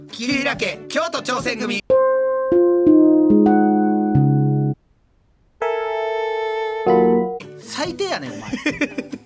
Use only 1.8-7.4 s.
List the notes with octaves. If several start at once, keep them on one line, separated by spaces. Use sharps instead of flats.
C5
F4
D#4
G#3
F#5
C#3
A4 A#4 E5 G#5
D#2 F#3 A#3 F4 A#4 F#5 B5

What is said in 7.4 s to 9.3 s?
い最低やねんお前